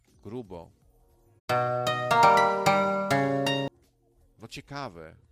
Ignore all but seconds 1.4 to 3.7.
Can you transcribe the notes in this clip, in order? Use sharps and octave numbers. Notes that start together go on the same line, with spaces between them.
B2
D#5
A#3
G3
B5
G3
C#3
A#5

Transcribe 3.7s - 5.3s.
No ciekawe.